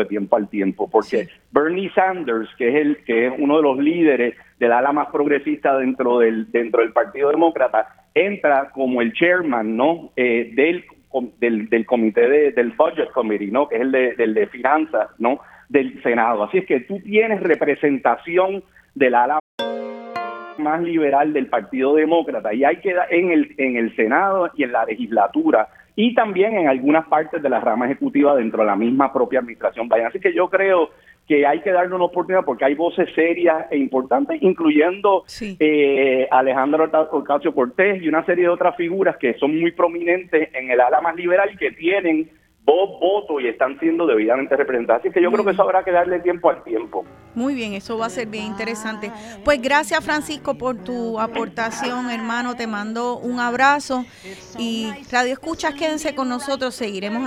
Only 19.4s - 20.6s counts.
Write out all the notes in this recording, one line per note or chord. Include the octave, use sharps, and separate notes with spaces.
A#3 G#4 C5 C#5 A#5
G#3 A3 F4 D5 F5